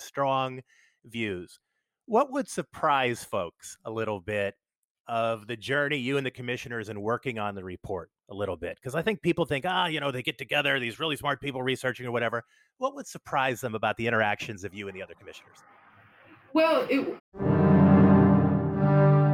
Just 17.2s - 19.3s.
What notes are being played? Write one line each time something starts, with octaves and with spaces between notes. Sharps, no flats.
F#2 B2 D3 D#3 F3 G3
D3 G3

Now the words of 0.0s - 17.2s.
strong views. What would surprise folks a little bit of the journey you and the commissioners and working on the report a little bit. Because i think people think ah you know they get together these really smart people researching or whatever. What would surprise them about the interactions of you and the other commissioners? Well it,